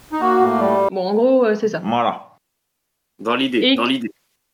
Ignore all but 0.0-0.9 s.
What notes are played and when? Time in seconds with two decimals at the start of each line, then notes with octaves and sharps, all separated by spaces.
0.12 D#4
0.21 A#3 F#4
0.41 A2
0.60 G3